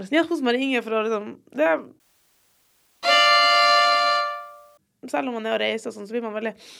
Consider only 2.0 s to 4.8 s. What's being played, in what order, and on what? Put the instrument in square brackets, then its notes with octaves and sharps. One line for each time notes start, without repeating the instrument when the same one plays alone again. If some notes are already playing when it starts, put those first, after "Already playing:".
[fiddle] D5 F5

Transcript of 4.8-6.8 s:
selv om man er og reiser sånn, så blir man veldig,